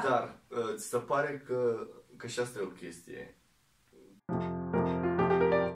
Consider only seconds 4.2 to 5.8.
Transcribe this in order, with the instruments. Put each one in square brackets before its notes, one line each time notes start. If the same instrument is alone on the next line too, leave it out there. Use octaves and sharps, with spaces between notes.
[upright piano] F2 C3 F3
F2 C3 F3 A#4
F4
F2 C3 F3 G4
G4
A#4
D5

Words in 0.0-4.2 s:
Dar, uh, ți se pare că, că și asta e o chestie,